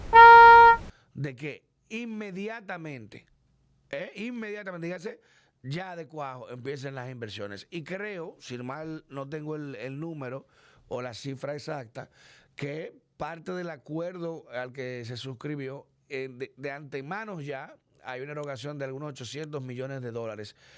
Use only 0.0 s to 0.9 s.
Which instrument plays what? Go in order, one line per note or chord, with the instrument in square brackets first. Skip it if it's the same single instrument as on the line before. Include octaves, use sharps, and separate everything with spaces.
[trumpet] A#4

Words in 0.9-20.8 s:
de que inmediatamente, eh, inmediatamente, dígase, ya de cuajo empiecen las inversiones. Y creo, si mal no tengo el, número o la cifra exacta, que parte del acuerdo al que se suscribió eh, de, de antemano ya hay una erogación de algunos 800 millones de dólares